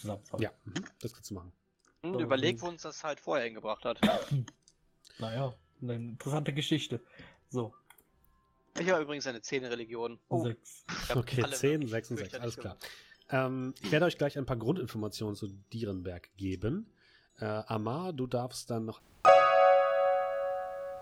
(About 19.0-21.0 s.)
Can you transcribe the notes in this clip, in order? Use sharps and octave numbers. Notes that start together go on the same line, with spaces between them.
C#5 E5 F#5 D#6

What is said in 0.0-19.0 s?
zusammensammeln. Ja, mhm, das kannst du machen. Und Ähm. überleg, wo uns das halt vorher hingebracht hat. Naja, eine interessante Geschichte. So, Ich habe übrigens eine 10 Religion. Oh, sechs. Okay, alle 10, wirklich 6 und 6, fürchterlich alles klar. Ähm, ich werde euch gleich ein paar Grundinformationen zu Dierenberg geben. Äh, Amar, du darfst dann noch